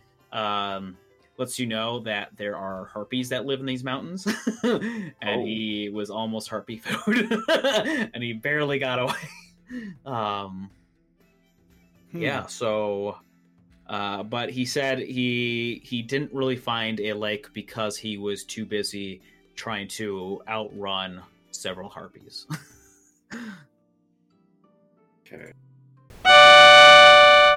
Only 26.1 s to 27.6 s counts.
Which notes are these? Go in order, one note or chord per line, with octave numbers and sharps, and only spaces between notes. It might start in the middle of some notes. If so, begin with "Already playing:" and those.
D5 F#5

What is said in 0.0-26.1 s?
Um, lets you know that there are harpies that live in these mountains. And Oh. he was almost harpy food and he barely got away. Um Hmm. yeah so uh but he said he he didn't really find a lake because he was too busy trying to outrun several harpies Okay.